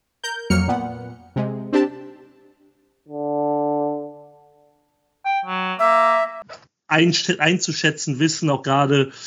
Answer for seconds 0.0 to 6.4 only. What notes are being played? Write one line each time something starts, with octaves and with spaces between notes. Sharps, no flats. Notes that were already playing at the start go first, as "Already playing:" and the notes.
A#4 G6
F2 F#3 A#3 F6 C#7
A#2 B3 F#5
C3 G#3
C4 D4 G4 A5
D3
G5
F#3
A#3 E5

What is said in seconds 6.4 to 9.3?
einzuschätzen wissen, auch gerade,